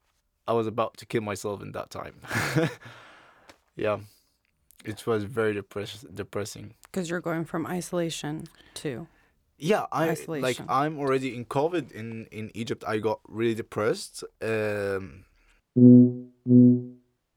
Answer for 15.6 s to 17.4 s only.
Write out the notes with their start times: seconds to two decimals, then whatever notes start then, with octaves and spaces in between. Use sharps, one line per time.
15.77 B2
16.47 B2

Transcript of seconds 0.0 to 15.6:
i was about to kill myself in that time yeah it was very depress- depressing Because you're going from isolation to. yeah I like. I'm already in covid in in egypt i got really depressed um